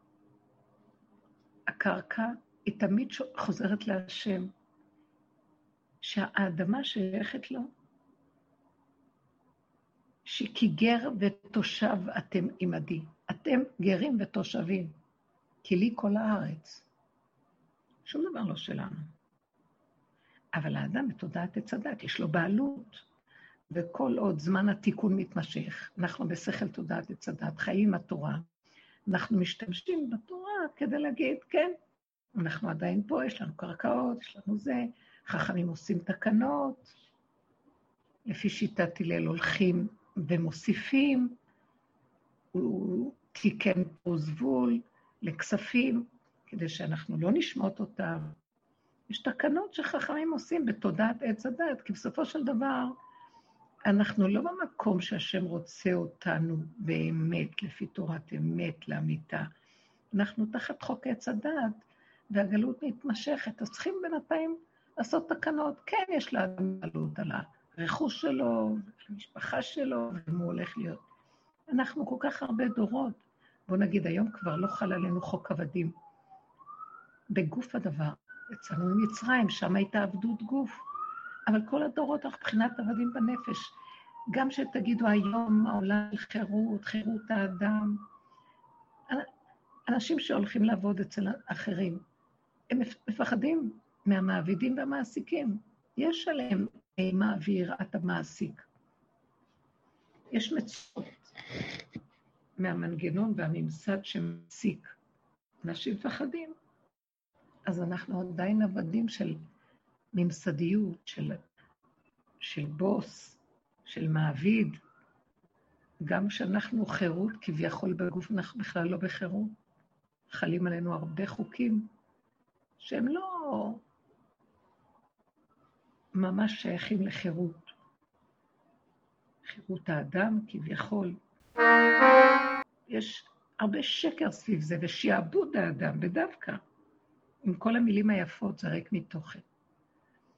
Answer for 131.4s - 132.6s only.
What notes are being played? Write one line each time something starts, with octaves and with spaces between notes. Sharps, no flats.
A#3 D#4
C4 C#4